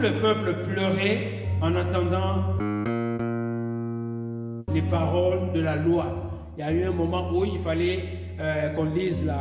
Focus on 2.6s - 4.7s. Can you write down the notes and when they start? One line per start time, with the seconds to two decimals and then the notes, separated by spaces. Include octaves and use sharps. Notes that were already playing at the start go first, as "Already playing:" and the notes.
Already playing: G#2
2.86 A#2
3.19 A#2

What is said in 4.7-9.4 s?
les paroles de la loi. Il y a eu un moment où il fallait euh, qu'on lise